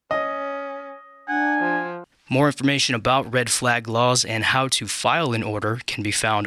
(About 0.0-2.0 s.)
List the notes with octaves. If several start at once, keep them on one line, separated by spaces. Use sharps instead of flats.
C#4 D#5
D4 F#5 G#5
F3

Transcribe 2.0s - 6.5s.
More information about red flag laws and how to file an order can be found